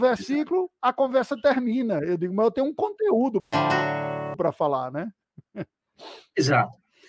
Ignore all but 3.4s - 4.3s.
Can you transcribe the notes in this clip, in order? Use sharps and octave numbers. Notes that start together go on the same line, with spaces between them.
A2 D3 F3 G3
F#3 F#4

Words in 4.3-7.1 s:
para falar, né? Exato.